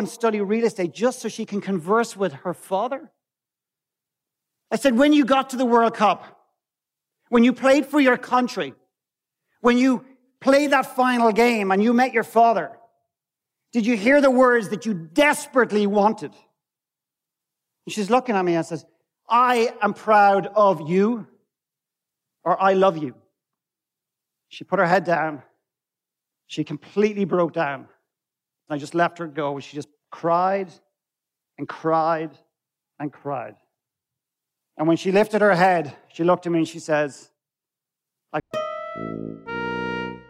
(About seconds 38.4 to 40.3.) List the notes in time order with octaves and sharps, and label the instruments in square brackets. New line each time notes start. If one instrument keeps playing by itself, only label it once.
[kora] D#5 [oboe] E5
[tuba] A1
[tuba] B1 [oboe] A#4